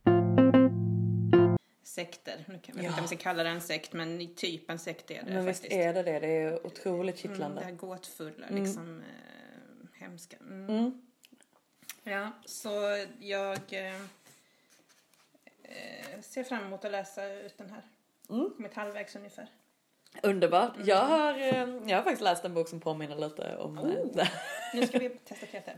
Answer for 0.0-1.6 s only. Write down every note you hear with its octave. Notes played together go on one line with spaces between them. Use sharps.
A2 F3 F4
C4
C4
A2 F3 F4